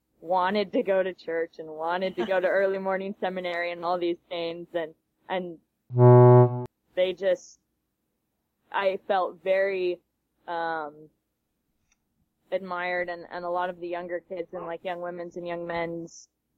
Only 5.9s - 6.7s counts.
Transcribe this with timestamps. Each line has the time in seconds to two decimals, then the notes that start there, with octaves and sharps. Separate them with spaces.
5.92 B2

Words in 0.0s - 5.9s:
wanted to go to church and wanted to go to early morning seminary and all these things, and, and